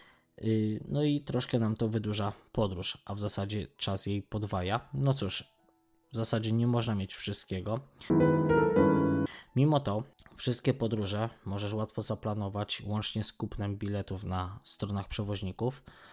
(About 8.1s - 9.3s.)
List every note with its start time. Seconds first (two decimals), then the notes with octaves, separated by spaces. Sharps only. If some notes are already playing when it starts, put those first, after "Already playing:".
Already playing: F#2 D#3 G#3 B3 E4
8.20 B4
8.49 A#4
8.57 A4
8.76 G2 D#3 G#3 C#4 E4 B4